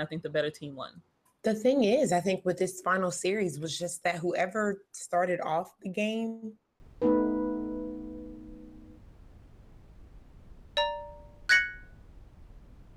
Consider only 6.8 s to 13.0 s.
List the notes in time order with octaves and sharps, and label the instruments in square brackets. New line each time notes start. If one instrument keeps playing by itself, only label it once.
[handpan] A3 B3 D#4 B4
[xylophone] D5 A#5
F#6 G#6 A#6 C#7 F#7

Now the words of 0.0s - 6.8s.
think the better team won. The thing is, I think with this final series was just that whoever started off the game